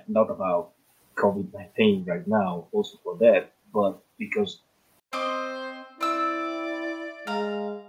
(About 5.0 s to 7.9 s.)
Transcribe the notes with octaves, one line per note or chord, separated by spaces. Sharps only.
C4 C5 D#5 D6
C4 E4 D5 E6
G#3 F5 A#5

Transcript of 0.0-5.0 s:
Not about COVID nineteen right now, also for that, but because